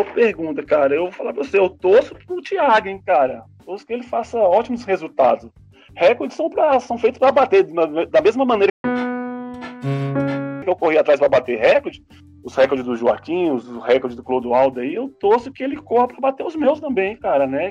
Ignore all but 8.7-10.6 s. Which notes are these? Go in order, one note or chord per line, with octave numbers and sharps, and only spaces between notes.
B3
C#3
C#4